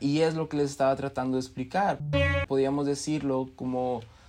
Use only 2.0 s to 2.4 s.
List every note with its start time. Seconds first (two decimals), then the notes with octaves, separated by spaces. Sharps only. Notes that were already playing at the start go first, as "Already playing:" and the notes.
Already playing: D3
2.13 F2 C#4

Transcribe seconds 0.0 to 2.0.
Y es lo que les estaba tratando de explicar.